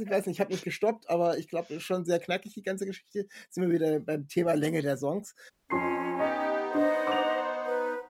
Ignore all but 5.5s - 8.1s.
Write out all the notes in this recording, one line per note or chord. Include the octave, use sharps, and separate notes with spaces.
F2 C#4 C6 C7
B3 D#4 G4 D#5
D4 C5 D#5 F#5
D6 F7
B4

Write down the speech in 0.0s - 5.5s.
Ich weiß nicht, ich habe nicht gestoppt, aber ich glaube, schon sehr knackig, die ganze Geschichte. Jetzt sind wir wieder beim Thema Länge der Songs.